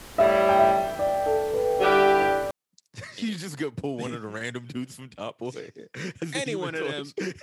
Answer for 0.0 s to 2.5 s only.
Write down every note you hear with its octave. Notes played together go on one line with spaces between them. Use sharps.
A2 G3 E4 E5
G5
E5
D5
A4
B4
D3 G3 E4 G4 B4
D5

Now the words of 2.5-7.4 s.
you just gonna pull one of the random dudes from Top Boy. Any one of Torch.